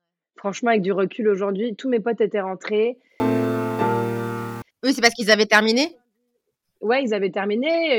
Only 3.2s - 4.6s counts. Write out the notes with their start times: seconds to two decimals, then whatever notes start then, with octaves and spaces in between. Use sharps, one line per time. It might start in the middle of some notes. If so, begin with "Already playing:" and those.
Already playing: A#2 A3 C4 A5
3.79 A#2 G3 A#3 A5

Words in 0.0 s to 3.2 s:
Franchement, avec du recul aujourd'hui, tous mes potes étaient rentrés.